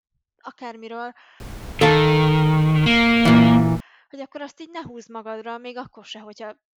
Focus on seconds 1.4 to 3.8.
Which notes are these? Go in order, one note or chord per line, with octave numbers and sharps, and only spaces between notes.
D#3 A4 F5 A5
A#3
A#2 E3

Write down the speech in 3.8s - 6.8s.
hogy akkor azt így ne húzd magadra, még akkor se, hogyha